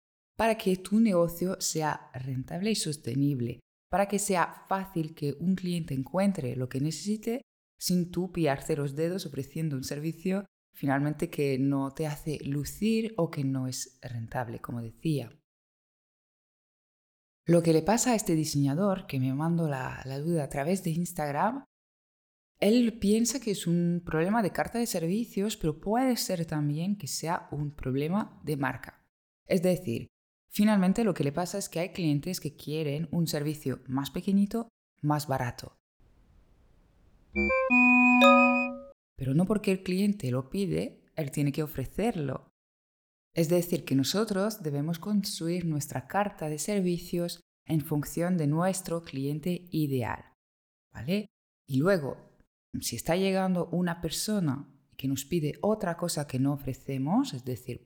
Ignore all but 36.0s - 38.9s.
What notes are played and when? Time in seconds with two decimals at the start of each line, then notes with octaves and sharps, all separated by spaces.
37.35 C#2 D7
37.49 C5
37.70 B3 D#7
38.22 C#5 D#6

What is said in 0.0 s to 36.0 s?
para que tu negocio sea rentable y sostenible, para que sea fácil que un cliente encuentre lo que necesite sin tú pillarse los dedos ofreciendo un servicio finalmente que no te hace lucir o que no es rentable, como decía. Lo que le pasa a este diseñador, que me mandó la, la duda a través de Instagram, él piensa que es un problema de carta de servicios, pero puede ser también que sea un problema de marca. Es decir, finalmente lo que le pasa es que hay clientes que quieren un servicio más pequeñito, más barato.